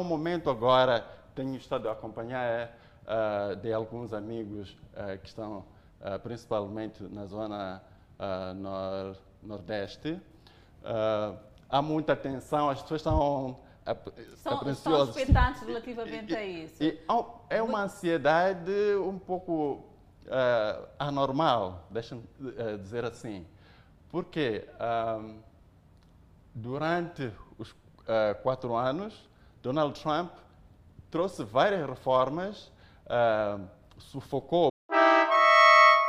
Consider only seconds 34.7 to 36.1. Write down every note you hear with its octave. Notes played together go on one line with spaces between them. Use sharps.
D#4 E4 G4 E5
D#5 E5 C#6